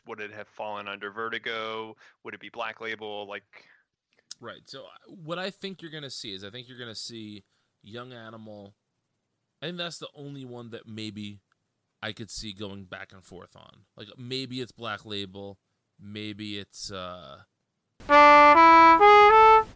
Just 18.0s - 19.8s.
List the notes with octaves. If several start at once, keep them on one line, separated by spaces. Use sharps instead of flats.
D4
E4
G#4
A4